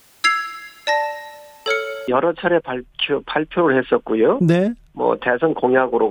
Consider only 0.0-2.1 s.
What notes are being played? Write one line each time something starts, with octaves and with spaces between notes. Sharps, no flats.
E6 G#6 C7 F7
D5 A5 A#6
A4 C#5 F6 C#7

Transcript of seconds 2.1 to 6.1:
여러 차례 발표, 발표를 했었고요. 네. 뭐 대선 공약으로